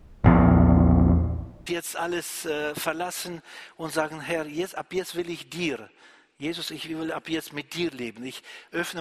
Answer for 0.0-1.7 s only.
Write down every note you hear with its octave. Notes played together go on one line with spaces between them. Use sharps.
A#1 E2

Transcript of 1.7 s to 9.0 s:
jetzt alles äh, verlassen und sagen, Herr, jetzt, ab jetzt will ich dir Jesus, ich will ab jetzt mit dir leben. Ich öffne